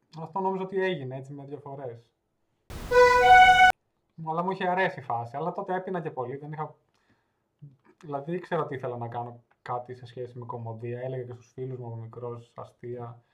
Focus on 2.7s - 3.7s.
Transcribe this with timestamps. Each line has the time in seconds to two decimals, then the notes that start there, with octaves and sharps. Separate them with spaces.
2.90 B4
3.19 F#5